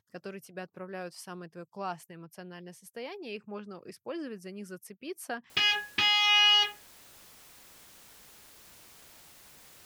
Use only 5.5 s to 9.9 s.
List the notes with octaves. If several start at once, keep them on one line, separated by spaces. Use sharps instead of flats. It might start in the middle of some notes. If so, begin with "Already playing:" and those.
G#4
G#4